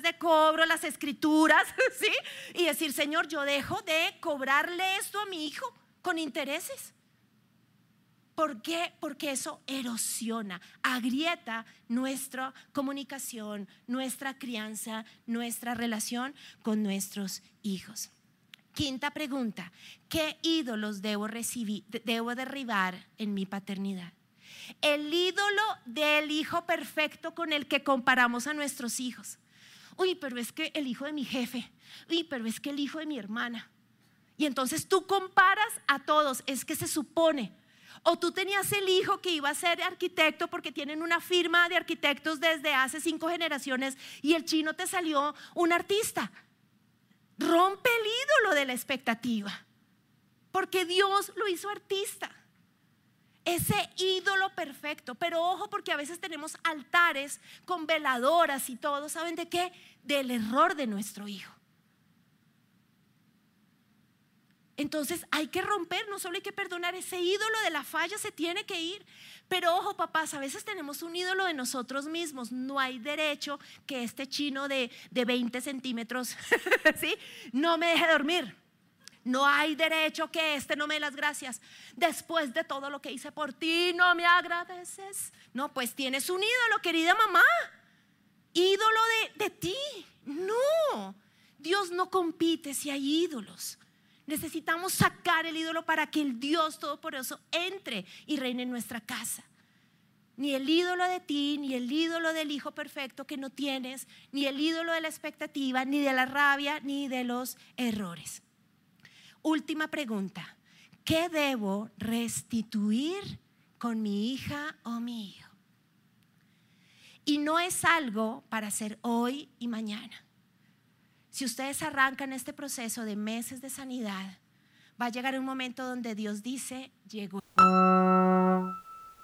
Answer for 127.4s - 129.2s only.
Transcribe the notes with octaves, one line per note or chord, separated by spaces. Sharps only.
F#3 E6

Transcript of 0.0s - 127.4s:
de cobro, las escrituras, ¿sí? Y decir, Señor, yo dejo de cobrarle esto a mi hijo con intereses. ¿Por qué? Porque eso erosiona, agrieta nuestra comunicación, nuestra crianza, nuestra relación con nuestros hijos. Quinta pregunta, ¿qué ídolos debo, recibir, debo derribar en mi paternidad? el ídolo del hijo perfecto con el que comparamos a nuestros hijos. Uy, pero es que el hijo de mi jefe, uy, pero es que el hijo de mi hermana. Y entonces tú comparas a todos, es que se supone. O tú tenías el hijo que iba a ser arquitecto porque tienen una firma de arquitectos desde hace cinco generaciones y el chino te salió un artista. Rompe el ídolo de la expectativa, porque Dios lo hizo artista ese ídolo perfecto. Pero ojo porque a veces tenemos altares con veladoras y todo. ¿Saben de qué? Del error de nuestro hijo. Entonces hay que romper, no solo hay que perdonar, ese ídolo de la falla se tiene que ir. Pero ojo, papás, a veces tenemos un ídolo de nosotros mismos. No hay derecho que este chino de, de 20 centímetros ¿sí? no me deje dormir. No hay derecho que este no me dé las gracias. Después de todo lo que hice por ti, no me agradeces. No, pues tienes un ídolo, querida mamá. Ídolo de, de ti. No. Dios no compite si hay ídolos. Necesitamos sacar el ídolo para que el Dios Todopoderoso entre y reine en nuestra casa. Ni el ídolo de ti, ni el ídolo del hijo perfecto que no tienes, ni el ídolo de la expectativa, ni de la rabia, ni de los errores. Última pregunta. ¿Qué debo restituir con mi hija o mi hijo? Y no es algo para hacer hoy y mañana. Si ustedes arrancan este proceso de meses de sanidad, va a llegar un momento donde Dios dice, llegó